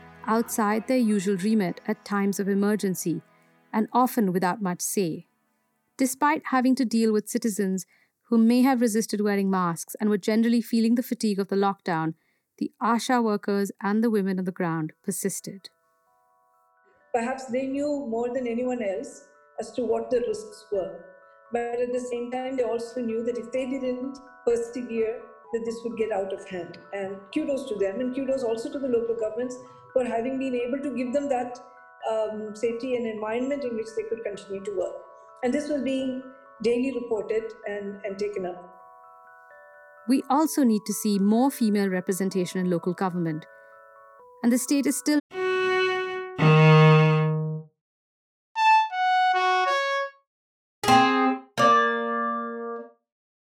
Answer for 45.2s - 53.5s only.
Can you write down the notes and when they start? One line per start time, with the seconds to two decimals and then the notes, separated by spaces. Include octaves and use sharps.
45.34 F#4
46.39 D#3
48.56 A5
48.92 F#5
49.34 F#4
49.67 C#5
50.84 C4 G#4
51.58 A#3 D5